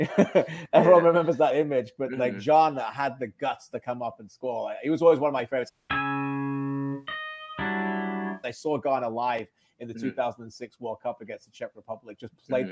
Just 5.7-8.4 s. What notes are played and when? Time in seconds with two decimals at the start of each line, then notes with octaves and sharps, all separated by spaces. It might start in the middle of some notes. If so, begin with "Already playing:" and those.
5.91 C#3 G#5 E6
7.08 D#5
7.59 F#3 G3 D4 E4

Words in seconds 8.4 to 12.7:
I saw Ghana live in the mm-hmm. 2006 World Cup against the Czech Republic, just played mm-hmm.